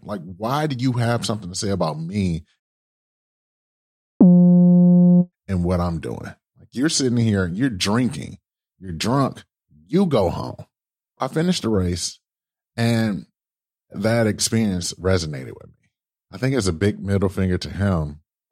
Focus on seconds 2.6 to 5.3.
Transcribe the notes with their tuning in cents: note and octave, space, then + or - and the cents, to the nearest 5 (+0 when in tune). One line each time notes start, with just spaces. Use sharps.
F3 +25